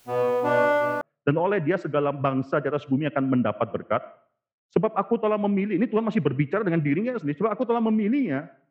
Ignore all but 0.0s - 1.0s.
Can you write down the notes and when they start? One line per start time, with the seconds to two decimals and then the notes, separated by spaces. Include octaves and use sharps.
0.07 B2 B3
0.43 B2 D4
0.80 B2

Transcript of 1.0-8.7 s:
dan oleh dia segala bangsa di atas bumi akan mendapat berkat? Sebab aku telah memilih, ini Tuhan masih berbicara dengan dirinya sendiri, sebab aku telah memilihnya